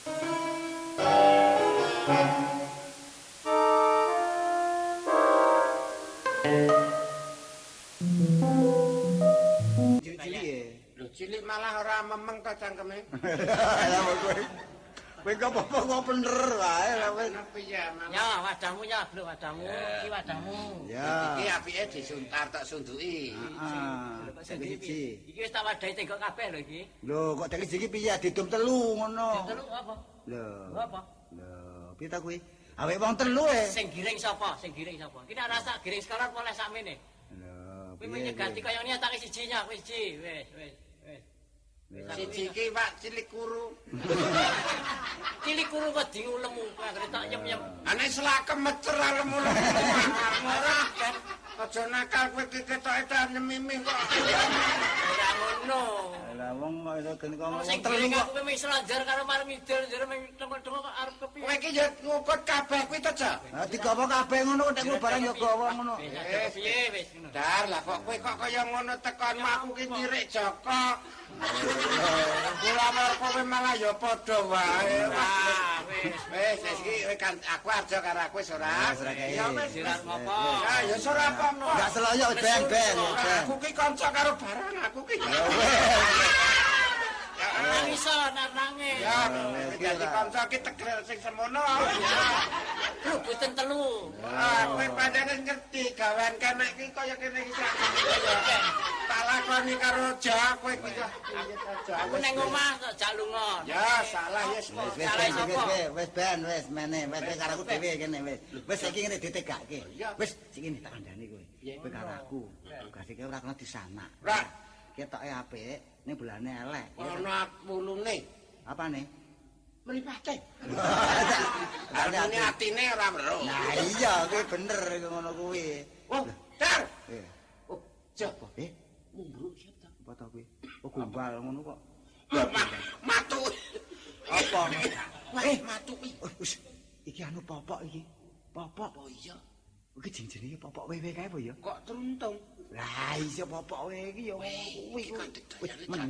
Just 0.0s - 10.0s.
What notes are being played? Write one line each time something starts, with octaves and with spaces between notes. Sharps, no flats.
D#4
E4
G2 F#3 E5
E4 G#4
A#3 F4
C#3 F#3 C4
D#4 A4 A#5 D6
F4
D#4 E4 G4 A#4 C5 C#5
C5
D3
D#5
F3
E3
C4
B4
F3
D#5
A2
B3